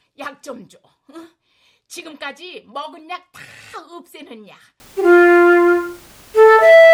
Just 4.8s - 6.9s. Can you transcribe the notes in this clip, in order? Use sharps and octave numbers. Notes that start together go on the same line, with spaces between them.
G4
F4
A4
E5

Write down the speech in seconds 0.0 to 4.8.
약 좀 줘. 어? 지금까지 먹은 약 다 없애는 약.